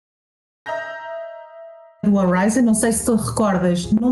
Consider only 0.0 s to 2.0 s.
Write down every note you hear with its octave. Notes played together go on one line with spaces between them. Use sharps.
D#5 E5 A#5 G6 A#6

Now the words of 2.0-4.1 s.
do Horizon. Não sei se tu recordas, num